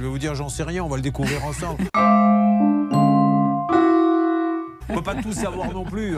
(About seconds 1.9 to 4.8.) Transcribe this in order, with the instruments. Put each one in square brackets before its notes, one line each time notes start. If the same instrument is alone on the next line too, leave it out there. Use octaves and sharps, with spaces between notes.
[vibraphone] G#3 F5 [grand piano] C5 E5 D6
[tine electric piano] D4
[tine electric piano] D3 G#3 C#4 [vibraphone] F5 C6
[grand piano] E4 F#4 [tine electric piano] D6